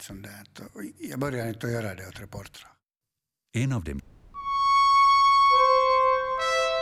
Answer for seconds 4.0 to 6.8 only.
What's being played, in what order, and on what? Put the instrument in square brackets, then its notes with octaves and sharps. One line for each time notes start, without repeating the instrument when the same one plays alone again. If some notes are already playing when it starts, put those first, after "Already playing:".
[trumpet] C#6
[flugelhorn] C5
[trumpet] E5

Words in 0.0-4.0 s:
sånt där. Och jag började inte att göra det åt reportrar. En av dem